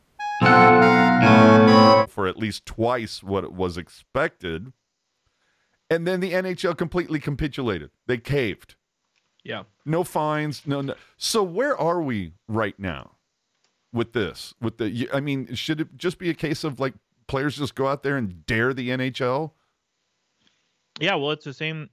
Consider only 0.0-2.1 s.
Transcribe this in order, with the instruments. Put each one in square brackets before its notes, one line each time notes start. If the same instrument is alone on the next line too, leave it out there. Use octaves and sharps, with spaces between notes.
[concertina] G#5
[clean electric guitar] B1 F#5 [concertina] C4 F4 A4
[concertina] F5 A#5
[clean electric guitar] A2 B3 [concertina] A3 C#4 G#5
[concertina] C4 C#5 B5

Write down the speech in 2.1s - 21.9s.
for at least twice what it was expected. And then the NHL completely capitulated. They caved. Yeah. No fines. No, no. So where are we right now with this? With the, I mean, should it just be a case of like players just go out there and dare the NHL? Yeah, well, it's the same.